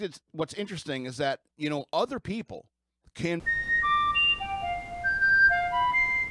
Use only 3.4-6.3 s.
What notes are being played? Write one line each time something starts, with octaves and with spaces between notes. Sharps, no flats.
A#6
D6
F7
G5
F5
G6
G6
F5
B5
C7